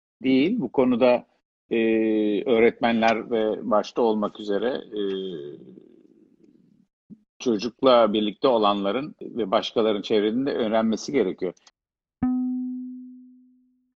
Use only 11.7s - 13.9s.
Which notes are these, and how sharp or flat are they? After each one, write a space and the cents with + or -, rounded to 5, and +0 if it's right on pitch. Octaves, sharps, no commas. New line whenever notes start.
B3 +40